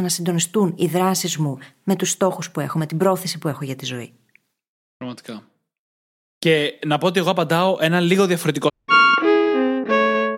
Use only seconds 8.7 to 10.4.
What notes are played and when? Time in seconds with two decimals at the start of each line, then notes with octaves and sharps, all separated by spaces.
8.89 C#6 F6
9.20 E4 G#4
9.56 C4
9.86 A3 C#5